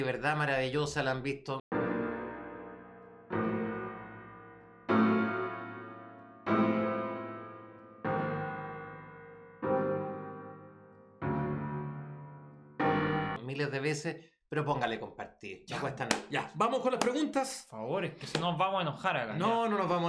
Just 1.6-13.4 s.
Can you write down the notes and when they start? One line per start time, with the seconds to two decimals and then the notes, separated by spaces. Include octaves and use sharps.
1.72 B1 A#2 F#3 A#3 D4
3.30 A#1 A2 F#3
4.89 A2 F#3 A3 C#4 F4
6.46 A2 F3 G#3 C4 E4
8.05 A#1 G#2 D#3
9.62 G#2 D#3 G3 C4
11.22 D2 C#3 F#3
12.80 G#1 G2 D#3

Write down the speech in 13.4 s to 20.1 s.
miles de veces, pero póngale compartir. No cuesta nada. Ya, vamos con las preguntas. Por favor, es que si no nos vamos a enojar acá. No, no nos vamos